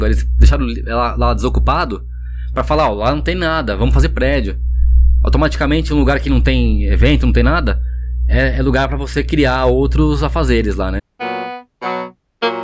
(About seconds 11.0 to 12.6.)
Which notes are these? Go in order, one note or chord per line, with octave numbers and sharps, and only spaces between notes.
A#2 F#3 B3
B2 F#3
A#2 F#3 A#3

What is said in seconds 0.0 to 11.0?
Agora eles deixaram lá, lá desocupado pra falar, ó, lá não tem nada, vamos fazer prédio. Automaticamente, um lugar que não tem evento, não tem nada, é, é lugar pra você criar outros afazeres lá, né?